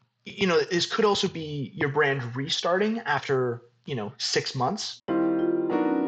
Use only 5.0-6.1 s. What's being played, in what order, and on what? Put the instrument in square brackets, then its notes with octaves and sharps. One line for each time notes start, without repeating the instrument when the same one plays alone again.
[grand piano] D#3 G3 C4 F4 [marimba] E4
[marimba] F4
[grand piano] F#3 B3 D4 F#4 A#4 [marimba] D#4
[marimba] C#4